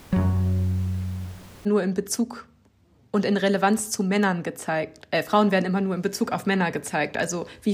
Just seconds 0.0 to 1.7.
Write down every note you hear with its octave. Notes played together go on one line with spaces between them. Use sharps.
F#2 F#3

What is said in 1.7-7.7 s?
nur in Bezug und in Relevanz zu Männern gezeigt. Äh, Frauen werden immer nur in Bezug auf Männer gezeigt. Also wie